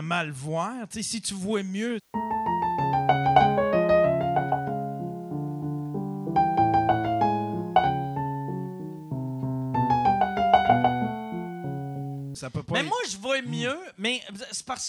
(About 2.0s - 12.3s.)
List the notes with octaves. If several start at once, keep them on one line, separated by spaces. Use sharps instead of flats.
A3 A#5
A5
F3 A#5
A5
C#3 A5
G5
C#3 F#5
G5
F#5
G#3 G5
C#5
F3 D#5
D#5
C#3 E5
F5
C#3 F#5
F#5
G#3 F5
F3
D3
D3
G3
E3
G5
A2 G5
G5
A2 F#5
F5
G#3 G#5
F3
F#5
C#3 G5
C#3 A5
F#3
D#3
C3
C3
B2 A5
G#5
G3 G5
F#5
G3 F5
F#5
F5
B2 F#5
F#5
A3
F3
C#3
C#3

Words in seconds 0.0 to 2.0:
mal voir. Tu sais, si tu vois mieux,